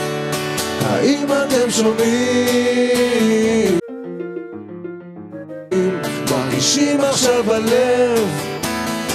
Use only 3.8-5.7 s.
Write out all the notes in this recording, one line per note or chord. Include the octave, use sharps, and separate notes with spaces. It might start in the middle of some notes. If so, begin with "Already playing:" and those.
Already playing: A#4
C4
F3
F4
F4
G#2
F3
F4
F3
G#2
D#3 C#5
D#4 C5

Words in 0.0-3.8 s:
האם אתם שומעים?